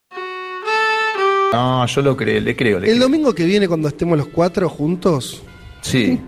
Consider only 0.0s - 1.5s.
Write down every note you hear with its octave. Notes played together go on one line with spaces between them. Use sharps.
F#4
A4
G4